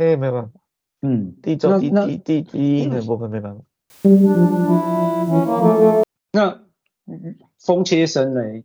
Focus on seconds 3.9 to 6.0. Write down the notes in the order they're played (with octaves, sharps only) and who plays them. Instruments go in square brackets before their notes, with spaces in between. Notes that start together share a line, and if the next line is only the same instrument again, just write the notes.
[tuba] G3
[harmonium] D4
[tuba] F3
[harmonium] D4
[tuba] F3 [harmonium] E4
[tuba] F3
[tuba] E3 [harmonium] C#4
[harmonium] A#3
[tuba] F3 [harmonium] A3
[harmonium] A3